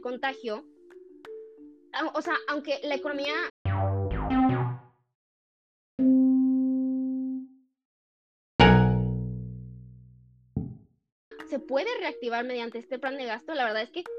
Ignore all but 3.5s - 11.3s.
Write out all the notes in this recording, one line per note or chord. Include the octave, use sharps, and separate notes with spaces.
G2
G#1
C4
B2
C4
B1 A#4 F#5 G#5